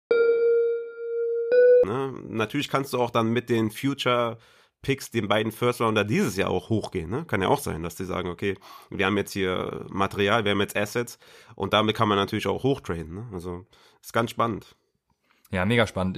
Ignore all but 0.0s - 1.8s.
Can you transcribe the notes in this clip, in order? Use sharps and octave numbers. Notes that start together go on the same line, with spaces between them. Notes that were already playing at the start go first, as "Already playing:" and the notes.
A#4
B4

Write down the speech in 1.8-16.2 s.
Ne? Natürlich kannst du auch dann mit den Future Picks den beiden First Rounder dieses Jahr auch hochgehen. Ne? Kann ja auch sein, dass die sagen, okay, wir haben jetzt hier Material, wir haben jetzt Assets und damit kann man natürlich auch hochtraden. Ne? Also ist ganz spannend. Ja, mega spannend.